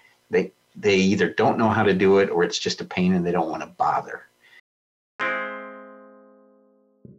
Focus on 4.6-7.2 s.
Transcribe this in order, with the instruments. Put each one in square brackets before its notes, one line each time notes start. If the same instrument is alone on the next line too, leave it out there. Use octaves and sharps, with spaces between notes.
[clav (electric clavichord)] G#3 C4 E4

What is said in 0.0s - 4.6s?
They, they either don't know how to do it or it's just a pain and they don't want to bother.